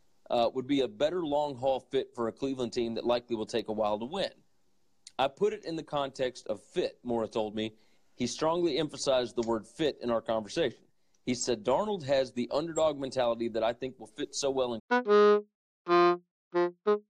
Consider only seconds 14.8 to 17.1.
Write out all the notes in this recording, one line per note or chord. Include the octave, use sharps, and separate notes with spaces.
B3
G#3
F3
F3
G#3